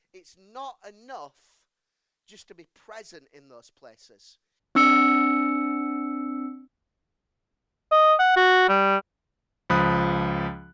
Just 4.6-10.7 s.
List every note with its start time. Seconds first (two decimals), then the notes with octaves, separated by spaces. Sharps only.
4.75 C4 D4 E6 C#7
7.92 D#5
8.19 F#5
8.36 F#4
8.68 G3
9.70 C#2 F3 B5 D#6 F#6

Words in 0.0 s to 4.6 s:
it's not enough just to be present in those places.